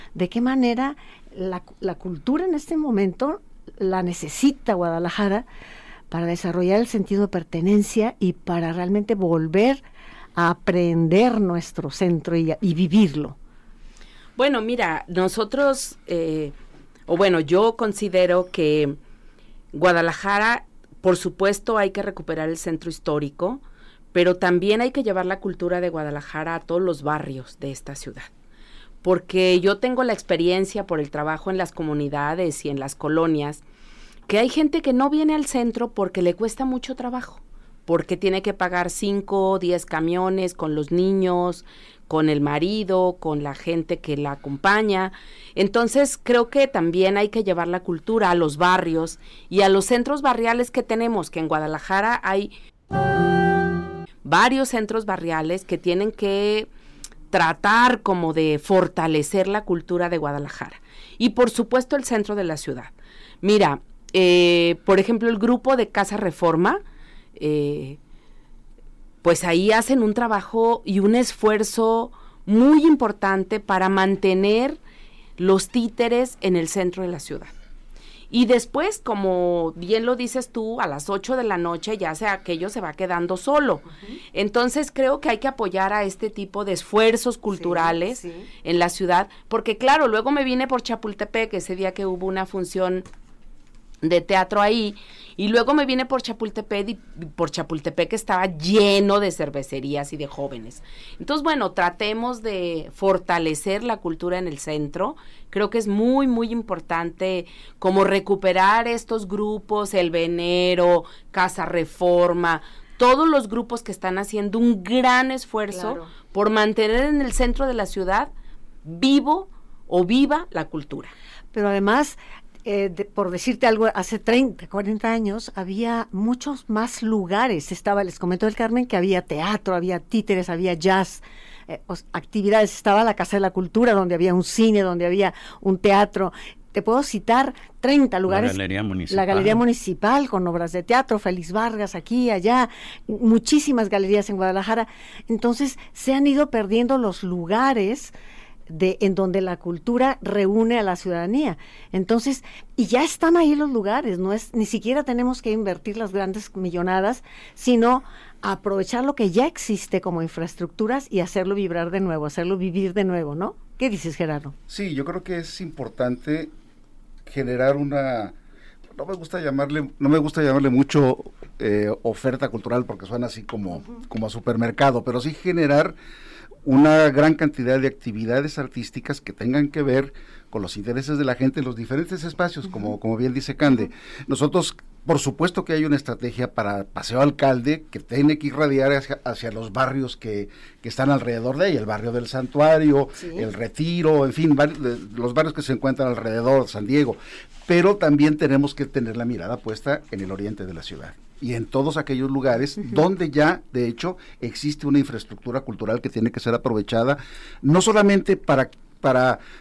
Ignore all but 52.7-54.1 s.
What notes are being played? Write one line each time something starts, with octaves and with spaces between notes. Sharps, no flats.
A1 C#3 F#3 G4
E2 F3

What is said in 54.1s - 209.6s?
varios centros barriales que tienen que tratar como de fortalecer la cultura de Guadalajara. Y por supuesto el centro de la ciudad. Mira, eh, por ejemplo, el grupo de Casa Reforma, eh, pues ahí hacen un trabajo y un esfuerzo muy importante para mantener los títeres en el centro de la ciudad. Y después, como bien lo dices tú, a las 8 de la noche ya sea aquello se va quedando solo. Entonces creo que hay que apoyar a este tipo de esfuerzos culturales en la ciudad, porque claro, luego me vine por Chapultepec ese día que hubo una función de teatro ahí. Y luego me vine por Chapultepec y por Chapultepec estaba lleno de cervecerías y de jóvenes. Entonces, bueno, tratemos de fortalecer la cultura en el centro. Creo que es muy, muy importante como recuperar estos grupos, el Venero, Casa Reforma, todos los grupos que están haciendo un gran esfuerzo por mantener en el centro de la ciudad vivo o viva la cultura. Pero además eh, por decirte algo, hace 30, 40 años había muchos más lugares. Estaba, les comento del Carmen, que había teatro, había títeres, había jazz, eh, actividades. Estaba la Casa de la Cultura, donde había un cine, donde había un teatro. Te puedo citar 30 lugares. La Galería Municipal. La Galería Municipal con obras de teatro, Félix Vargas aquí, allá, muchísimas galerías en Guadalajara. Entonces se han ido perdiendo los lugares de en donde la cultura reúne a la ciudadanía. Entonces, y ya están ahí los lugares, no es ni siquiera tenemos que invertir las grandes millonadas, sino aprovechar lo que ya existe como infraestructuras y hacerlo vibrar de nuevo, hacerlo vivir de nuevo, ¿no? ¿Qué dices, Gerardo? Sí, yo creo que es importante generar una no me gusta llamarle, no me gusta llamarle mucho eh, oferta cultural porque suena así como, como a supermercado, pero sí generar una gran cantidad de actividades artísticas que tengan que ver con los intereses de la gente en los diferentes espacios, como, como bien dice Cande. Nosotros, por supuesto que hay una estrategia para Paseo Alcalde que tiene que irradiar hacia, hacia los barrios que, que, están alrededor de ella, el barrio del Santuario, el Retiro, en fin, los barrios que se encuentran alrededor de San Diego. Pero también tenemos que tener la mirada puesta en el oriente de la ciudad y en todos aquellos lugares donde ya, de hecho, existe una infraestructura cultural que tiene que ser aprovechada, no solamente para, para